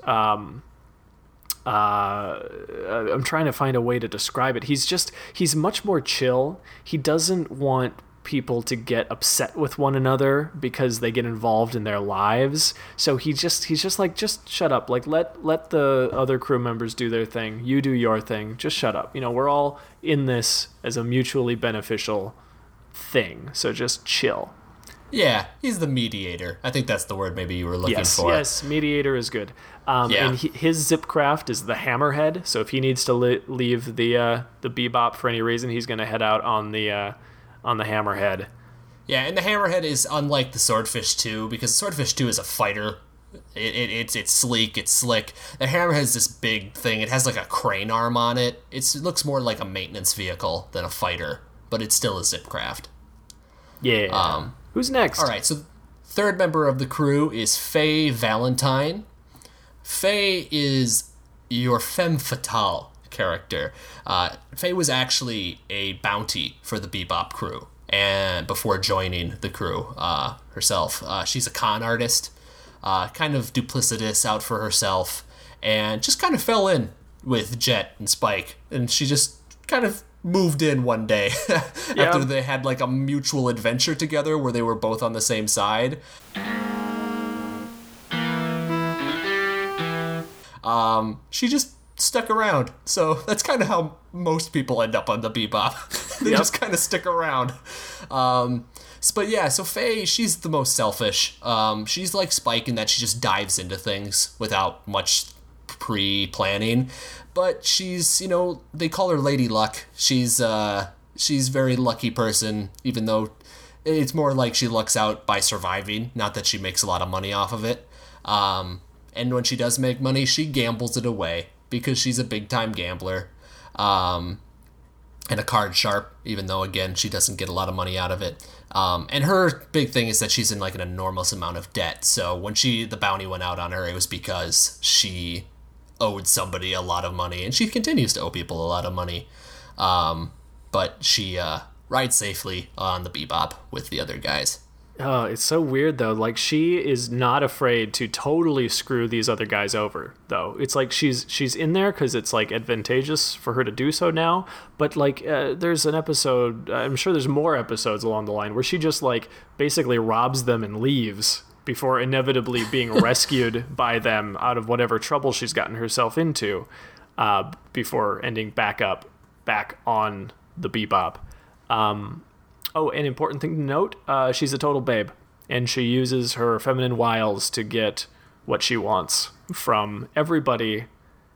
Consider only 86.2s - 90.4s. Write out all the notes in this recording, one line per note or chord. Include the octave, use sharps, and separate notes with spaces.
G2
G#2 A#3
E3 A#3
E4
C#3
D#3
E3
G3 G4
E3